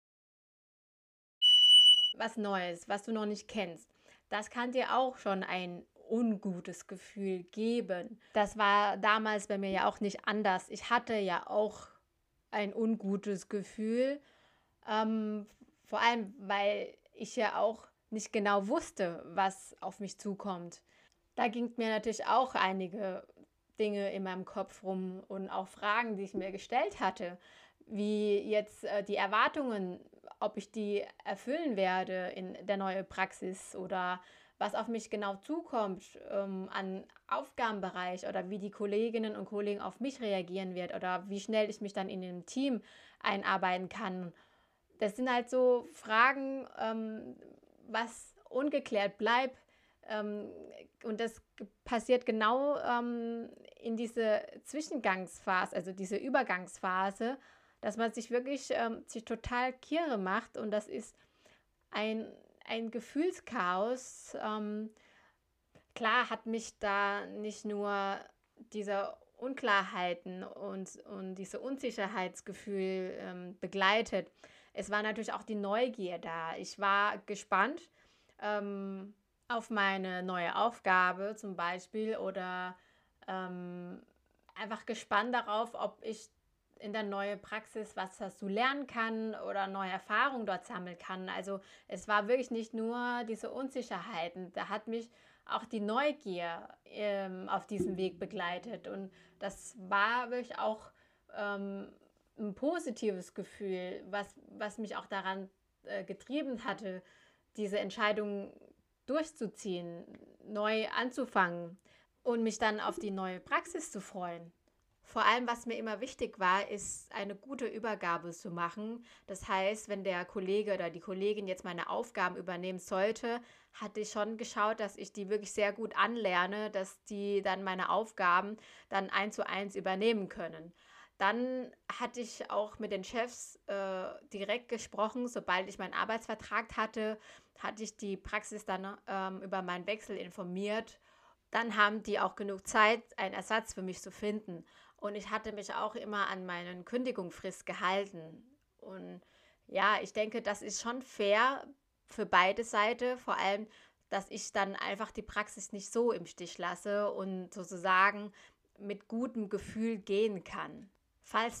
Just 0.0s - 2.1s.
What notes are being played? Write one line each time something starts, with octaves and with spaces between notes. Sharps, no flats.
F#7